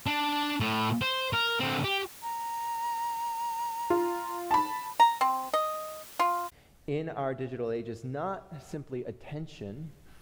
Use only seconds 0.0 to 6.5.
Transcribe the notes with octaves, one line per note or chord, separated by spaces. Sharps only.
D4
A2
C5
A#4
D3 C4
G4
A#5
F4
A5 B5
A#5
C4
D#5
F4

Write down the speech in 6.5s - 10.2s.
in our digital age is not simply attention,